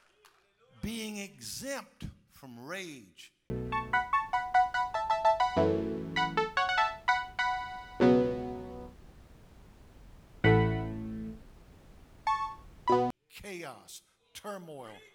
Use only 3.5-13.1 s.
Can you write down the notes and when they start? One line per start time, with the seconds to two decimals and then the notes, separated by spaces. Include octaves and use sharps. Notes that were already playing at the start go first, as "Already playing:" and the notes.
Already playing: B1 B2 A3
3.72 A5 C#6
3.93 F#5 B5
4.13 A5 C#6
4.33 F#5 B5
4.54 F#5 B5
4.74 F#5 B5
4.94 E5 A5
5.10 E5 A5
5.25 E5 A5
5.40 F#5 B5
5.56 F#2 E3 A3
6.16 F#5 B5
6.37 A4
6.57 C#5 F#5
6.69 F#5
6.78 E5 A5
7.08 F#5 B5
7.39 F#5 B5
8.00 C#2 B2 F#3 B3
10.44 A1 A2 A3 F#5 B5
12.27 A5 C#6
12.88 B2 B3 B5